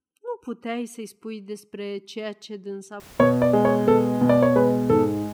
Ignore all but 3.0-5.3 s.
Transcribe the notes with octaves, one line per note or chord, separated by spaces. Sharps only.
B2 C#5
D5
G#3
C#5
B2 A4
B2
D5
C#5
G#3 B4
G#2 A4